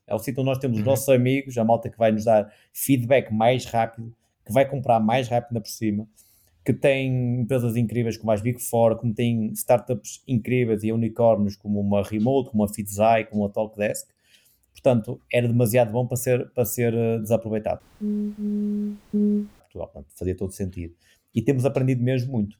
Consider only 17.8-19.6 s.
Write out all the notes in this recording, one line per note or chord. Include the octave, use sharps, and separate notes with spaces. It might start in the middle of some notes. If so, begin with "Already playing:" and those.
G#3
G#3
G#3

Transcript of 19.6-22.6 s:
Portugal, portanto, fazia todo sentido. E temos aprendido mesmo muito.